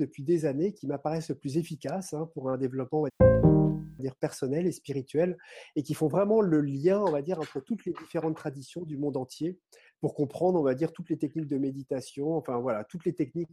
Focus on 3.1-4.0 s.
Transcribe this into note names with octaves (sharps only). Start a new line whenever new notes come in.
A1 C5
D#3 G3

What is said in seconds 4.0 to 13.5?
dire, personnel et spirituel, et qui font vraiment le lien, on va dire, entre toutes les différentes traditions du monde entier pour comprendre, on va dire, toutes les techniques de méditation, enfin voilà, toutes les techniques,